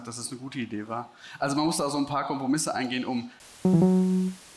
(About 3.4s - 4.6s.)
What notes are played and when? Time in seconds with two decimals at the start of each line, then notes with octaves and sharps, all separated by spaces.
3.65 F#3
3.73 E3
3.82 F#3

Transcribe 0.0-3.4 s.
hat, dass es eine gute Idee war. Also man muss da so ein paar Kompromisse eingehen, um